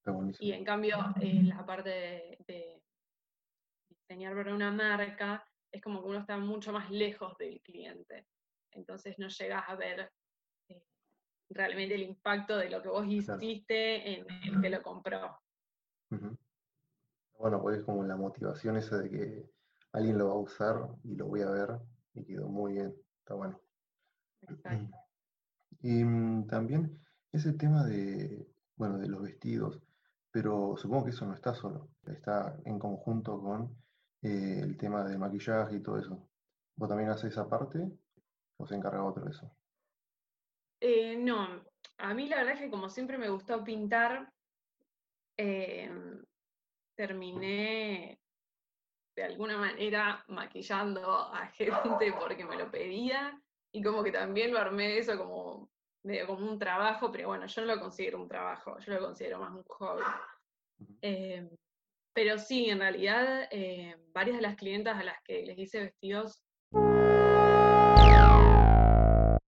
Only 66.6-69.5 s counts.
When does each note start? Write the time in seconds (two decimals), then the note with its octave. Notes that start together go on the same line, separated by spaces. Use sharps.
66.75 B1 G#4
67.96 A1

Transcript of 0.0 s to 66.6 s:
Y en cambio, en la parte de, diseñar para una marca, es como que uno está mucho más lejos del cliente. Entonces no llegas a ver eh, realmente el impacto de lo que vos hiciste en el que lo compró. Bueno, pues es como la motivación esa de que alguien lo va a usar y lo voy a ver y quedó muy bien. Está bueno. Y mm, también ese tema de, bueno, de los vestidos, pero supongo que eso no está solo, está en conjunto con eh, el tema del maquillaje y todo eso. ¿Vos también haces esa parte o se encarga otro de eso? Eh, no, a mí la verdad es que como siempre me gustó pintar, eh, terminé de alguna manera maquillando a gente porque me lo pedía y como que también lo armé eso como medio como un trabajo, pero bueno, yo no lo considero un trabajo, yo lo considero más un hobby. Eh, pero sí, en realidad, eh, varias de las clientas a las que les hice vestidos